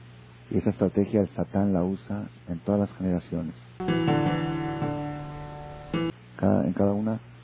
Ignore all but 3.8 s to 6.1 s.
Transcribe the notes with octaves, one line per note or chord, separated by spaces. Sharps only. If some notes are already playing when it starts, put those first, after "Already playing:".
Already playing: F#3
E3
D3
E3
D3
E3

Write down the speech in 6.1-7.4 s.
cada, en cada una